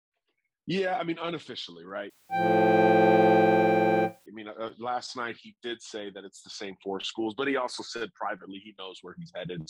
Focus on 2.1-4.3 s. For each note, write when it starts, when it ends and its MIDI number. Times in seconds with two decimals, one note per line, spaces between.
2.32 4.05 45
2.32 4.05 53
2.32 4.05 79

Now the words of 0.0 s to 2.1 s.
Yeah, I mean, unofficially, right?